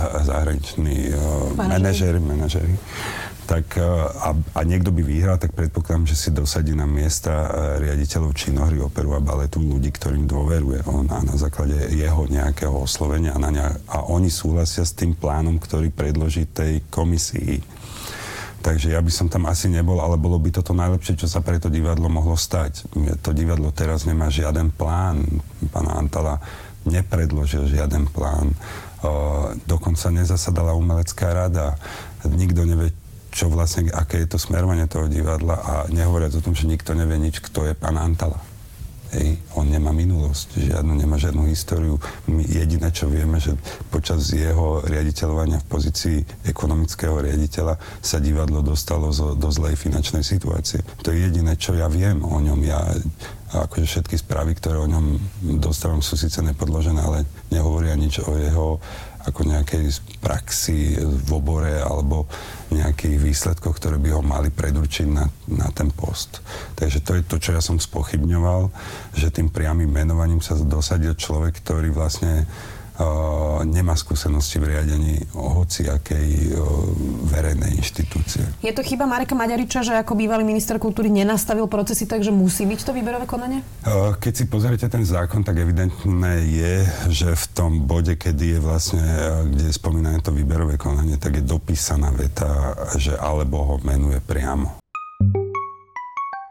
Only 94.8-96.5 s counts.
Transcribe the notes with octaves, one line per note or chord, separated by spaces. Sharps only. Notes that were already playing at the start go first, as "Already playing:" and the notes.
D#6
G2
G4
C#6
B5
C#6
G5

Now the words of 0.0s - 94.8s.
zahraniční manažéri, manažéri tak, e, a, a niekto by vyhral, tak predpokladám, že si dosadí na miesta e, riaditeľov činohry, operu a baletu ľudí, ktorým dôveruje on a na základe jeho nejakého oslovenia a, na ne, a oni súhlasia s tým plánom, ktorý predloží tej komisii. Takže ja by som tam asi nebol, ale bolo by toto najlepšie, čo sa pre to divadlo mohlo stať. To divadlo teraz nemá žiaden plán. Pána Antala nepredložil žiaden plán. O, dokonca nezasadala umelecká rada. Nikto nevie, čo vlastne, aké je to smerovanie toho divadla a nehovoriac o tom, že nikto nevie nič, kto je pán Antala. Hej, on nemá minulosť, žiadnu, nemá žiadnu históriu. My jediné, čo vieme, že počas jeho riaditeľovania v pozícii ekonomického riaditeľa sa divadlo dostalo zo, do zlej finančnej situácie. To je jediné, čo ja viem o ňom. Ja, akože všetky správy, ktoré o ňom dostávam, sú síce nepodložené, ale nehovoria nič o jeho ako nejakej praxi v obore alebo nejakých výsledkoch, ktoré by ho mali predurčiť na, na ten post. Takže to je to, čo ja som spochybňoval, že tým priamým menovaním sa dosadil človek, ktorý vlastne nemá skúsenosti v riadení hociakej verejnej inštitúcie. Je to chyba Mareka Maďariča, že ako bývalý minister kultúry nenastavil procesy tak, že musí byť to výberové konanie? Keď si pozriete ten zákon, tak evidentné je, že v tom bode, kedy je vlastne, kde je spomínané to výberové konanie, tak je dopísaná veta, že alebo ho menuje priamo.